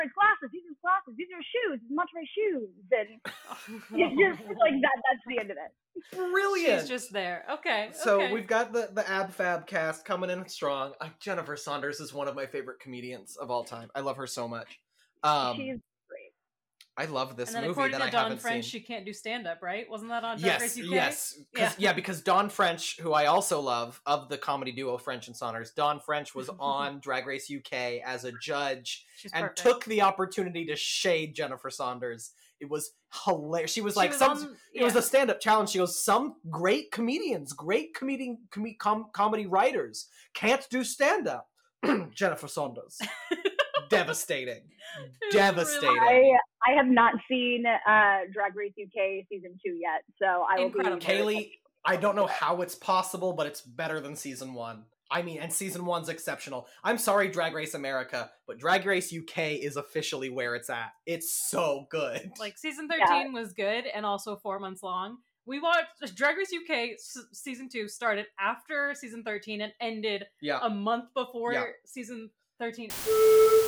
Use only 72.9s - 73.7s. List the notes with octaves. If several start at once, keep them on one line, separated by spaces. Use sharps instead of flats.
A4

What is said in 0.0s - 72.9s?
ray glasses. These are glasses. These are shoes. Manta ray shoes." And it's just like that. That's the end of it. Brilliant. She's just there. Okay. So okay. we've got the the Ab Fab cast coming in strong. Uh, Jennifer Saunders is one of my favorite comedians of all time. I love her so much. Um, She's great. I love this and then movie according that to I haven't French, seen. she can't do stand up, right? Wasn't that on Drag Yes, Race UK? yes, 'Cause- yeah. because Dawn French, who I also love, of the comedy duo French and Saunders, Dawn French was on Drag Race UK as a judge She's and perfect. took the opportunity to shade Jennifer Saunders. It was hilarious. She was She like, was some, on- it was a stand-up challenge. She goes, some great comedians, great comedian, com- com- comedy writers can't do stand-up. Jennifer Saunders, devastating, devastating. really- I I have not seen uh, Drag Race UK season two yet, so I will Incredible. be. Kaylee, I don't know how it's possible, but it's better than season one. I mean, and season one's exceptional. I'm sorry, Drag Race America, but Drag Race UK is officially where it's at. It's so good. like season 13 was good and also four months long. We watched Drag Race UK s- season two started after season 13 and ended yeah. a month before Yeah. season 13